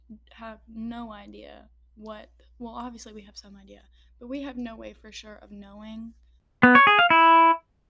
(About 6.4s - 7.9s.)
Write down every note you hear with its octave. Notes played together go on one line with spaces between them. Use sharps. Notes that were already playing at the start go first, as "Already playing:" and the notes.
B3
C#5
G#4
F5
E4